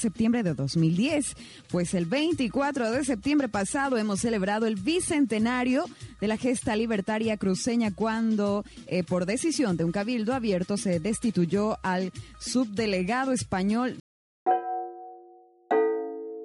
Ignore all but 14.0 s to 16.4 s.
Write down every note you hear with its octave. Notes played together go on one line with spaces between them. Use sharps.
F4 A#4 C#5 F#5
C#4 E4 A4 C#5 F5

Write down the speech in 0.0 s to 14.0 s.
septiembre de 2010? Pues el 24 de septiembre pasado hemos celebrado el bicentenario de la gesta libertaria cruceña cuando eh, por decisión de un cabildo abierto se destituyó al subdelegado español